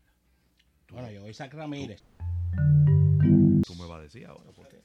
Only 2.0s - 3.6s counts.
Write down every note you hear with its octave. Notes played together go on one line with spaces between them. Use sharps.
F2
D3 F#3
G2
D#3 G3 B3 E4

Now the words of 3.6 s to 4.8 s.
Tú, me vas a decir ahora por qué.